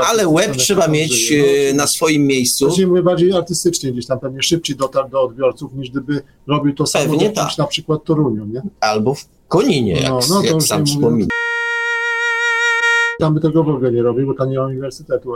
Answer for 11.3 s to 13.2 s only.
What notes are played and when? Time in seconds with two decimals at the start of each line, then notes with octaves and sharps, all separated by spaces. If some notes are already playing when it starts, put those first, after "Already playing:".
Already playing: A#4
12.81 A#4